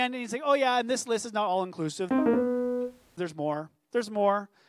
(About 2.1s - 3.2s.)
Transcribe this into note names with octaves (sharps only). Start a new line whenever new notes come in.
C4
D#4
A#3
B3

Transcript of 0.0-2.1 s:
end, and he's like, oh, yeah, and this list is not all inclusive.